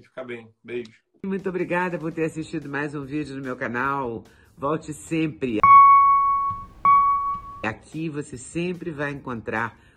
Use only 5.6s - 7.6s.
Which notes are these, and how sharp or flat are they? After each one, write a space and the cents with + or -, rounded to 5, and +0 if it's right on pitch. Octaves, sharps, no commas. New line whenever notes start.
C#6 +5
C#6 +20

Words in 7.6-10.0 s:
Aqui você sempre vai encontrar